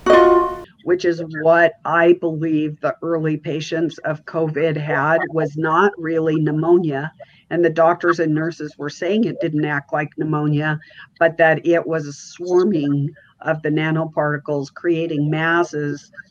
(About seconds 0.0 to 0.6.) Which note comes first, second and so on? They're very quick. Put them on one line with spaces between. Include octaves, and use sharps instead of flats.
F#4 D#5 F4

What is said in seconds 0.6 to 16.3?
which is what I believe the early patients of COVID had was not really pneumonia. And the doctors and nurses were saying it didn't act like pneumonia, but that it was a swarming of the nanoparticles creating masses